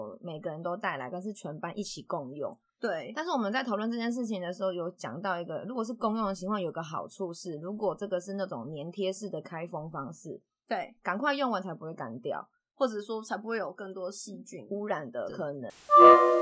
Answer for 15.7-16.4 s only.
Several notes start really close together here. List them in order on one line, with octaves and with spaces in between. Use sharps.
D5 F4 B3 D#5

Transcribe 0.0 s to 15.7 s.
每个人都带来，但是全班一起共用。对但是我们在讨论这件事情的时候，有讲到一个，如果是公用的情况，有个好处是，如果这个是那种粘贴式的开封方式，对，赶快用完才不会干掉。或者说才不会有更多细菌污染的可能。